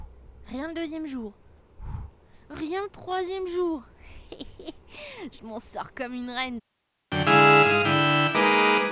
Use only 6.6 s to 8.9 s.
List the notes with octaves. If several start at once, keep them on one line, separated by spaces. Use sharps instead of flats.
F#2 D3 G5
D3 G#3 E4 G#4 F5 E6
G#2 F5 D#6
D3 E4 G5
G#3 A#3 D#4 B4 D6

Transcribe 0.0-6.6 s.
Rien le deuxième jour. Rien le troisième jour. Je m'en sors comme une reine.